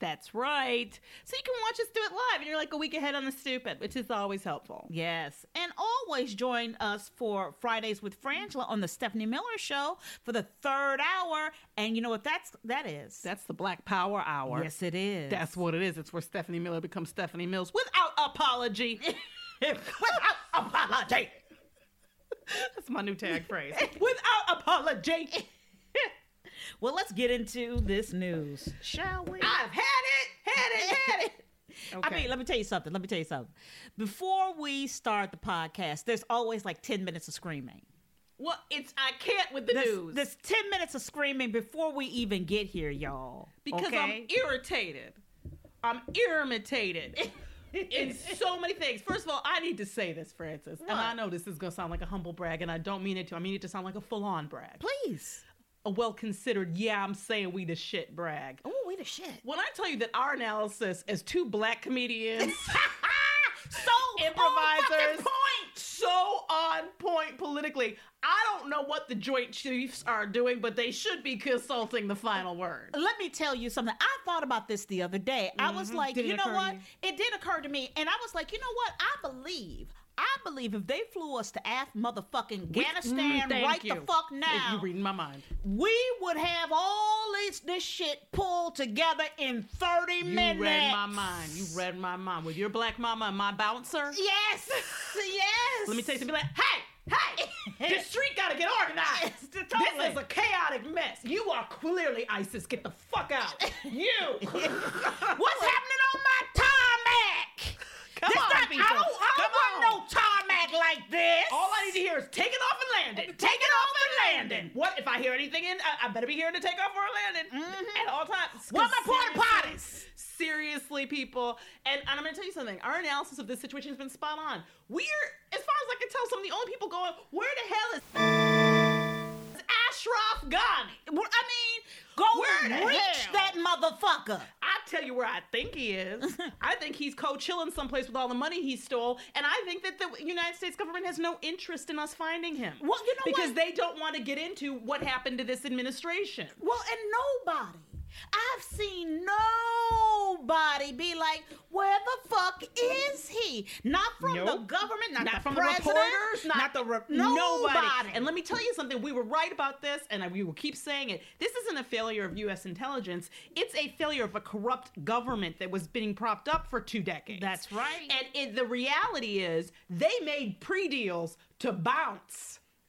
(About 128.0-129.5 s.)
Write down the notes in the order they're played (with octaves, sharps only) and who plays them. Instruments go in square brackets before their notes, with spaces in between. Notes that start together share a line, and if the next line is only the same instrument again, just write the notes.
[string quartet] D#3 A3 E4 A4 D6 A6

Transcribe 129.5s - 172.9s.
is Ashraf Ghani?" I mean, go Where reach hell? that motherfucker. I tell you where I think he is. I think he's co-chilling someplace with all the money he stole, and I think that the United States government has no interest in us finding him. Well, you know because what? they don't want to get into what happened to this administration. Well, and nobody. I've seen nobody be like, "Where the fuck is he?" Not from the government, not, Not the from the reporters, not, the re- nobody. nobody. And let me tell you something. We were right about this, and we will keep saying it. This isn't a failure of U.S. intelligence. It's a failure of a corrupt government that was being propped up for two decades. That's right. And it, the reality is, they made pre-deals to bounce.